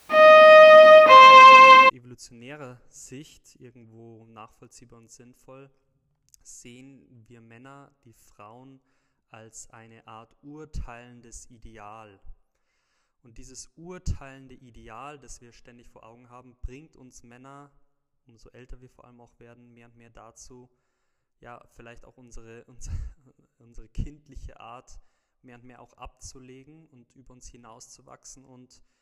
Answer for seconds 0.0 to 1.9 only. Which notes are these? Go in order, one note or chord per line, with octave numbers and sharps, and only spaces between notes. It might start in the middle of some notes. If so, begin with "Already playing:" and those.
D#5
C5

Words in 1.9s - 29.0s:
evolutionärer Sicht irgendwo nachvollziehbar und sinnvoll, sehen wir Männer die Frauen als eine Art urteilendes Ideal. Und dieses urteilende Ideal, das wir ständig vor Augen haben, bringt uns Männer, umso älter wir vor allem auch werden, mehr und mehr dazu, ja, vielleicht auch unsere, unsere, unsere kindliche Art mehr und mehr auch abzulegen und über uns hinauszuwachsen und